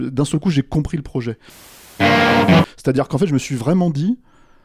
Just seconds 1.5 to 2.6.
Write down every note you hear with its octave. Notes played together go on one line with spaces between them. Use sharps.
G2 A#3
F#2 E3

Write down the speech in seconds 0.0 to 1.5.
D'un seul coup j'ai compris le projet.